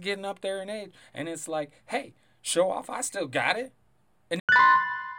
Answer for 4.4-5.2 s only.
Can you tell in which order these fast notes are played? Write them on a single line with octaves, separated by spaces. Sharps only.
F#6 A6 B5 C6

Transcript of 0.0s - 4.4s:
getting up there in age. And it's like, hey, show off, I still got it. And